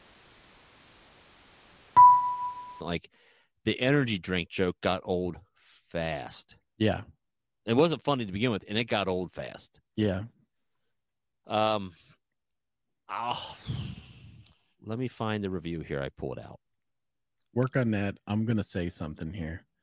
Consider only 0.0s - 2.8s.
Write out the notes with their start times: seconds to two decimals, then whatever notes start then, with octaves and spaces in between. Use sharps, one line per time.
1.97 B5